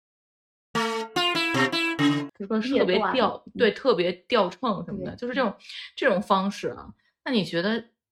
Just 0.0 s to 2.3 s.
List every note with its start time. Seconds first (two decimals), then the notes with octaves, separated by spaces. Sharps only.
0.75 A3
1.16 F4
1.35 E4
1.54 B2
1.72 E4
1.99 C#3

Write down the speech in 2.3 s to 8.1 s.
说特别掉，对，特别掉秤什么的，就是这种这种方式啊。那你觉得